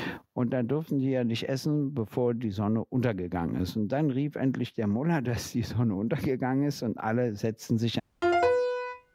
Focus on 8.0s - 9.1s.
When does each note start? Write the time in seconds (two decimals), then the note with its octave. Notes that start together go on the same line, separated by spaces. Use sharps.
8.22 F4
8.32 F5
8.43 B4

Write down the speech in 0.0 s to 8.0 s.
Und da durften die ja nicht essen, bevor die Sonne untergegangen ist. Und dann rief endlich der Mullah, dass die Sonne untergegangen ist und alle setzten sich